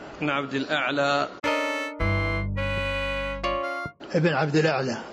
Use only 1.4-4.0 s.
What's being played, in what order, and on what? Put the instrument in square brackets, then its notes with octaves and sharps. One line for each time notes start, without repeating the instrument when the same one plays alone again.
[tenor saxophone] C#4 [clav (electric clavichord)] D4 A#4 D#5 [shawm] A4
[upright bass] G1 G2 [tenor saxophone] E3 [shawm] C6
[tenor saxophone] C#4 [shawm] B4
[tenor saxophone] C#4 [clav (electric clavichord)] F4 C#5 D5
[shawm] F5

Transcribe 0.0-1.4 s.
عن عبد الأعلى.